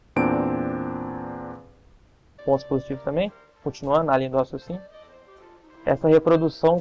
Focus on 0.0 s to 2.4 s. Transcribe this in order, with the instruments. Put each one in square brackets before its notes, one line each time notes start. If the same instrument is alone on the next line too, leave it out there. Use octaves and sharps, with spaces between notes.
[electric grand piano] E2 A#2 C4 D4 D7